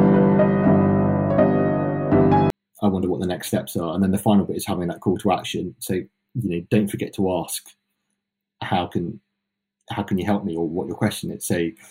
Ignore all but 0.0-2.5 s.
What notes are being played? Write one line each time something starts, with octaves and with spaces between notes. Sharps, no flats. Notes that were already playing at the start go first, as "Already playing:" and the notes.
Already playing: G1 G2 E3 G3 B3
B4
D#5
G1 G2 E3 G3 B3 E5
C#5
G1 G2 E3 G3 B3 D#5
G1 G2 E3 G3 B3 E5
G#5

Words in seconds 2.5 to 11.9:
I wonder what the next steps are. And then the final bit is having that call to action. So, you know, don't forget to ask how can how can you help me or what your question is. Say,